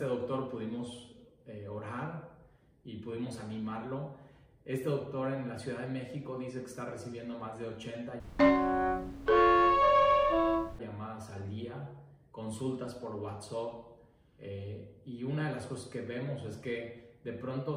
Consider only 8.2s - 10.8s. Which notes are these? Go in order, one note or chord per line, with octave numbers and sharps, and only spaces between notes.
F#3 C#4 D5 C6
F4 A4 C#5
D5
E4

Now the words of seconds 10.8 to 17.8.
llamadas al día, consultas por WhatsApp. Eh, y una de las cosas que vemos es que de pronto